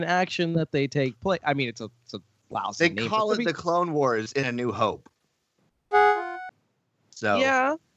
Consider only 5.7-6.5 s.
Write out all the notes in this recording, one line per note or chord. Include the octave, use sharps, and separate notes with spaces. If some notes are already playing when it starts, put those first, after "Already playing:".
G#4 F#5
F4